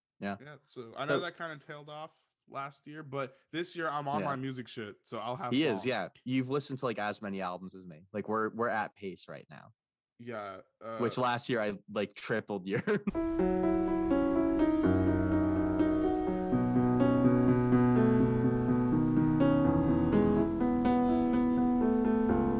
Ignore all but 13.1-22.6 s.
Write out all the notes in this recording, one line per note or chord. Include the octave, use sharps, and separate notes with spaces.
E4
F#3
E4
E4
C#4
E4
D#4
F#2
D#4
D#4
D#4
D#4
F#4
F#3
B2
B2
C#4
B2
B2
B2
A3
B2
B2
B2
D#3
D#3
C#4
E2
E2
G#3
E4
B3
B3
E4
B3
B3
A3
A3
C#2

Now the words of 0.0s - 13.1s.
Yeah, Yeah. so I know So- that kind of tailed off last year, but this year I'm on Yeah. my music shit, so I'll have. He is. Yeah. You've listened to like as many albums as me. Like we're we're at pace right now. Yeah. Uh, Which last year I like tripled your.